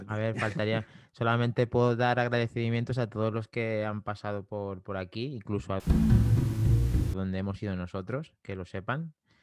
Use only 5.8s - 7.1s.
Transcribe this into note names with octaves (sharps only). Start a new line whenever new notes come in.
E3 A3
A2 E3
A2 E4
A#1
F2 D#4